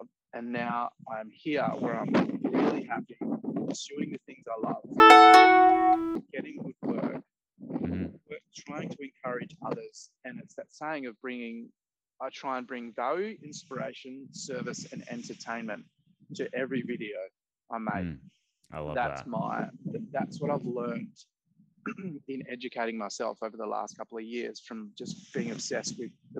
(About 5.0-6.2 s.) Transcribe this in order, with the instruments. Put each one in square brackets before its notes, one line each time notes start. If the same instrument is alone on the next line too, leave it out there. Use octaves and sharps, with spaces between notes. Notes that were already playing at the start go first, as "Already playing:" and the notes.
Already playing: [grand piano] E4 [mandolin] A4
[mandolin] F#5
F#4